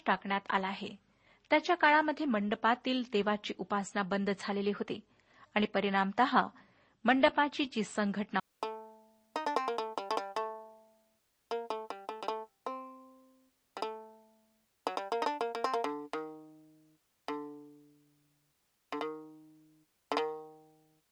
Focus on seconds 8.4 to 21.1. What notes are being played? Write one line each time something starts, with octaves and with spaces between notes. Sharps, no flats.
A3
D#4
D4
C4
A#3
A3
G3
A3
G3
A3
A#3
A3
G3
A3
G3
A3
C4
G3
A3
F#3
G3
A#3
D#4
D4
A#3
A#3
C4
A#3
D3
D#3
D3
D3
D#3
D3
D#3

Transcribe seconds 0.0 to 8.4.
टाकण्यात आला आहे. त्याच्या काळामध्ये मंडपातील देवाची उपासना बंद झालेली होती आणि परिणामत मंडपाची जी संघटना